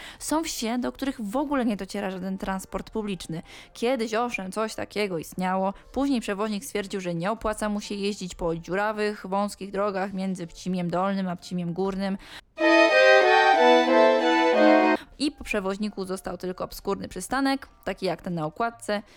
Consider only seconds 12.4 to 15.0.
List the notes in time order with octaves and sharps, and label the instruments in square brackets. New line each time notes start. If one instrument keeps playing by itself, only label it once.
[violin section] E4 A4 D#5
G4 C5 D#5
F#4 A4 D#5 G5
B3 E4 B4 F#5 A5
E4 A4 C5 E5
E4 B4 F#5 A5
A3 D#4 F#4 C5 D#5